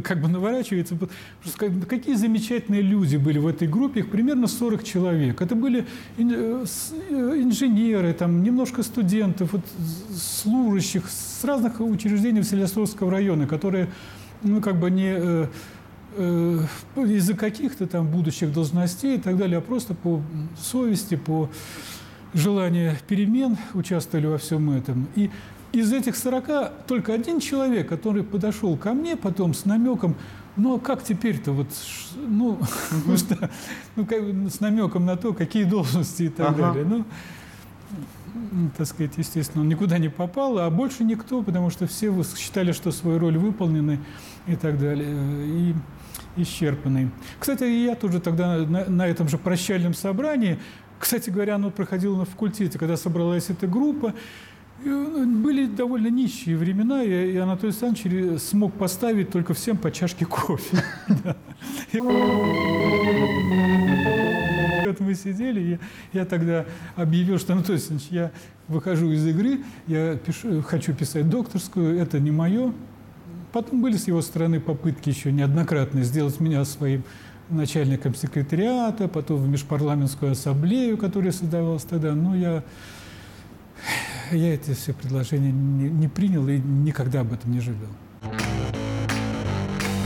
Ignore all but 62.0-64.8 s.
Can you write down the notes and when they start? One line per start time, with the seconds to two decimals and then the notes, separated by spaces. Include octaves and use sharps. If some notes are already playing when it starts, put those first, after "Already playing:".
Already playing: B3
62.09 G#3 B5
62.27 G2
62.44 E3 B5
62.54 C6
62.62 G2 B5
62.80 G#3 C6
62.98 G2
63.04 A#5
63.16 C#3 B5
63.34 F#2
63.51 F#3 A#5
63.70 F#2
63.87 C#3 A5
64.05 A3
64.23 F3
64.40 D#2
64.58 F3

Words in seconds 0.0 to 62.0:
как бы наворачивается. Какие замечательные люди были в этой группе, их примерно 40 человек. Это были э, э, инженеры, там, немножко студентов, вот, служащих с разных учреждений Василиостровского района, которые ну, как бы не э, из-за каких-то там будущих должностей и так далее, а просто по совести, по желанию перемен участвовали во всем этом. И из этих 40 только один человек, который подошел ко мне потом с намеком, ну а как теперь-то вот, ну, ну как, с намеком на то, какие должности и так ага. далее. Ну, так сказать, естественно, он никуда не попал, а больше никто, потому что все считали, что свою роль выполнены и так далее, и исчерпаны. Кстати, я тоже тогда на, на этом же прощальном собрании, кстати говоря, оно проходило на факультете, когда собралась эта группа, ну, были довольно нищие времена, и Анатолий Александрович смог поставить только всем по чашке кофе. И